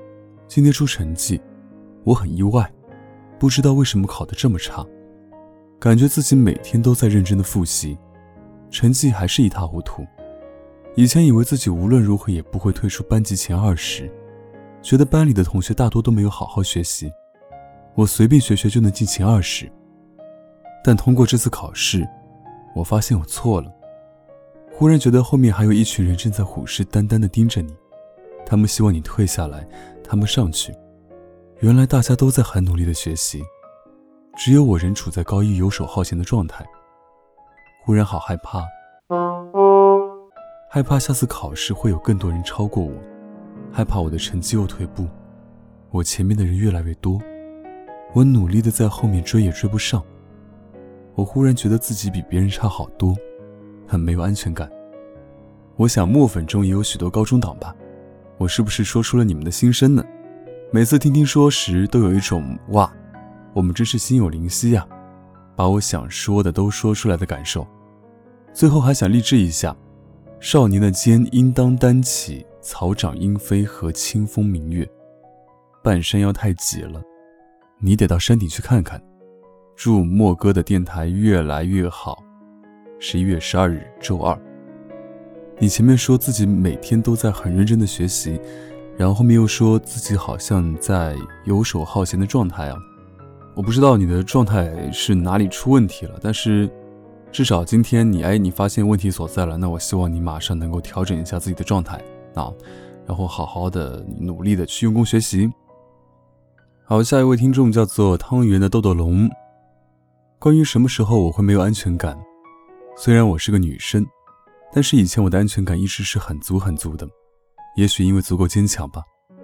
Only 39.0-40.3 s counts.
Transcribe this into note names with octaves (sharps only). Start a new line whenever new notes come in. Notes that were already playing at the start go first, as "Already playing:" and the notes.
F3
G3